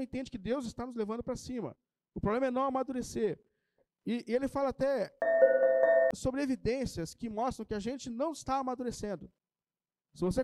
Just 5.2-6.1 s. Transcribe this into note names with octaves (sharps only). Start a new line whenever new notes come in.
E5
C5
E5
E5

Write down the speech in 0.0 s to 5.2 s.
entende que Deus está nos levando para cima. O problema é não amadurecer. E, e, ele fala até